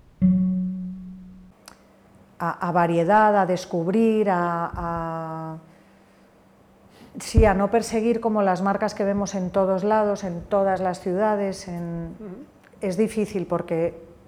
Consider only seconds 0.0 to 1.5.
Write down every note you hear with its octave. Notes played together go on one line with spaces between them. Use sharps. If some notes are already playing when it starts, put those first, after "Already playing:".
F#3